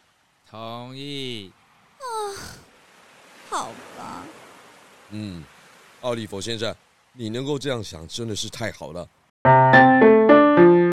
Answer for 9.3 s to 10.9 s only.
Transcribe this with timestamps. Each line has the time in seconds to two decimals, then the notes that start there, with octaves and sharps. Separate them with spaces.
9.45 C3
9.73 C4 A6
10.01 A3
10.29 D4
10.57 F3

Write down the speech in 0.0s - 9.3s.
同意。啊，好吧。嗯。奥利弗先生，你能够这样想真的是太好了。